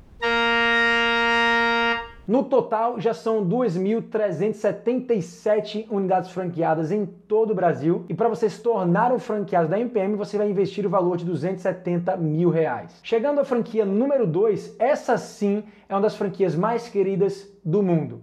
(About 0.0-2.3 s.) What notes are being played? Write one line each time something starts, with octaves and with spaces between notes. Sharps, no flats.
A#3 A#5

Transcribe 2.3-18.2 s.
No total, já são 2.377 unidades franqueadas em todo o Brasil. E para você se tornar um franqueado da MPM, você vai investir o valor de 270 mil reais. Chegando à franquia número 2, essa sim é uma das franquias mais queridas do mundo.